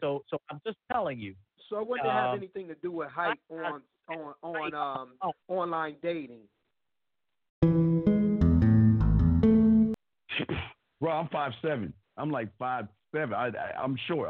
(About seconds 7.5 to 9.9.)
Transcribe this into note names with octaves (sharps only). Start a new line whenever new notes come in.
E3
G#3
E2
A2
G#1
E2
A3